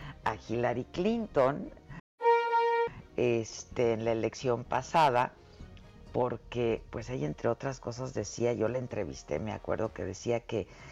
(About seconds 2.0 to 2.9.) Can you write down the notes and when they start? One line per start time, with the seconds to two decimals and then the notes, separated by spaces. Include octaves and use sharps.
2.22 A#4
2.51 A#4